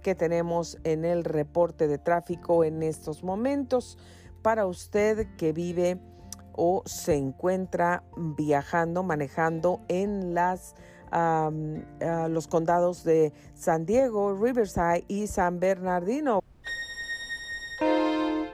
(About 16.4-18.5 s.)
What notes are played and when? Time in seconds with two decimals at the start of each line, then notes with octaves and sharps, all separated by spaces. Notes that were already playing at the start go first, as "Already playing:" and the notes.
16.64 A#6
17.81 D#4 F4 A4 C5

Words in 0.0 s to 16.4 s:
Que tenemos en el reporte de tráfico en estos momentos para usted que vive o se encuentra viajando, manejando en las los condados de San Diego, Riverside y San Bernardino.